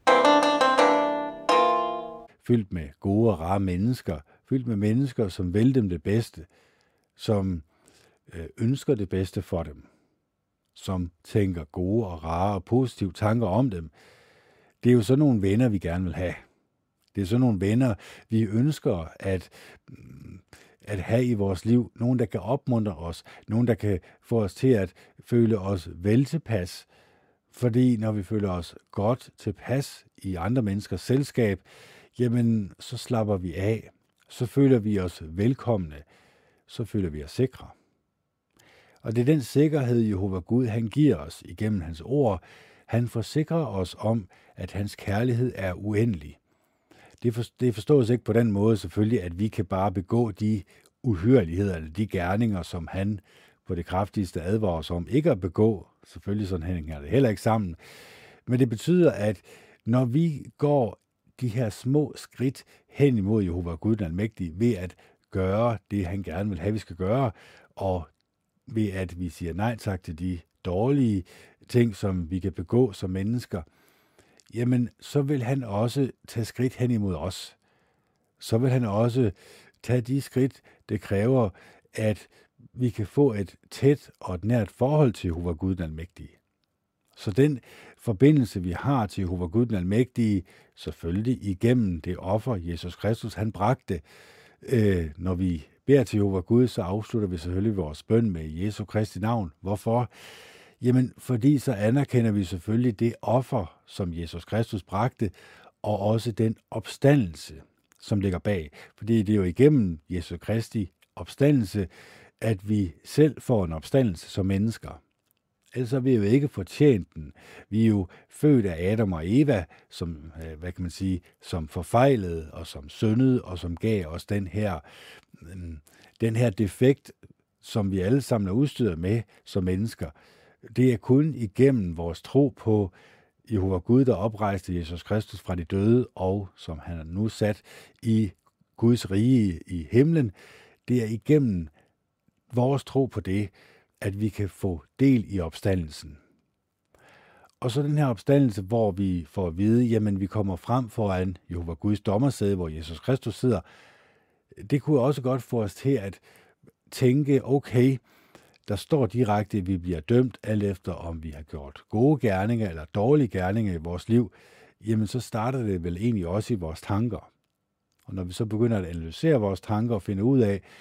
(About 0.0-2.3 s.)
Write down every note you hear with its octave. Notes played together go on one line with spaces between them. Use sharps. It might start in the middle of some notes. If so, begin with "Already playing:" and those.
E3 G3 A#3 C4
D4
D4
C4
E3 G3 A#3 D4
E3 A#3 F4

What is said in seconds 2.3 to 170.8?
fyldt med gode og rare mennesker, fyldt med mennesker, som vil dem det bedste, som øh, ønsker det bedste for dem, som tænker gode og rare og positive tanker om dem, det er jo sådan nogle venner, vi gerne vil have. Det er sådan nogle venner, vi ønsker at, mm, at have i vores liv. Nogen, der kan opmuntre os. Nogen, der kan få os til at føle os vel tilpas. Fordi når vi føler os godt tilpas i andre menneskers selskab, jamen så slapper vi af. Så føler vi os velkomne. Så føler vi os sikre. Og det er den sikkerhed, Jehova Gud han giver os igennem hans ord, han forsikrer os om, at hans kærlighed er uendelig. Det, for, det forstås ikke på den måde selvfølgelig, at vi kan bare begå de uhyreligheder eller de gerninger, som han på det kraftigste advarer os om ikke at begå. Selvfølgelig sådan hænger det heller ikke sammen. Men det betyder, at når vi går de her små skridt hen imod Jehova Gud den Almægtige ved at gøre det, han gerne vil have, vi skal gøre, og ved at vi siger nej tak til de dårlige ting, som vi kan begå som mennesker, jamen så vil han også tage skridt hen imod os. Så vil han også tage de skridt, det kræver, at vi kan få et tæt og et nært forhold til Jehova Gud den Almægtige. Så den forbindelse, vi har til Jehova Gud den Almægtige, selvfølgelig igennem det offer, Jesus Kristus han bragte, øh, når vi beder til Jehova Gud, så afslutter vi selvfølgelig vores bøn med Jesu Kristi navn. Hvorfor? Jamen, fordi så anerkender vi selvfølgelig det offer, som Jesus Kristus bragte, og også den opstandelse, som ligger bag. Fordi det er jo igennem Jesu Kristi opstandelse, at vi selv får en opstandelse som mennesker. Ellers har vi jo ikke fortjent den. Vi er jo født af Adam og Eva, som, øh, hvad kan man sige, som forfejlede og som syndede og som gav os den her, mm, den her defekt, som vi alle sammen er udstyret med som mennesker. Det er kun igennem vores tro på Jehova Gud, der oprejste Jesus Kristus fra de døde, og som han er nu sat i Guds rige i himlen, det er igennem vores tro på det, at vi kan få del i opstandelsen. Og så den her opstandelse, hvor vi får at vide, jamen vi kommer frem foran Jehova Guds dommersæde, hvor Jesus Kristus sidder, det kunne også godt få os til at tænke, okay, der står direkte, at vi bliver dømt alt efter, om vi har gjort gode gerninger eller dårlige gerninger i vores liv, jamen så starter det vel egentlig også i vores tanker. Og når vi så begynder at analysere vores tanker og finde ud af,